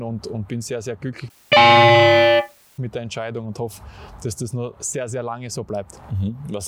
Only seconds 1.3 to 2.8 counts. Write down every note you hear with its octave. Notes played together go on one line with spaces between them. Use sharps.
D5 G#5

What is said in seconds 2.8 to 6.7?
mit der Entscheidung und hoffe, dass das noch sehr, sehr lange so bleibt. Mhm. Was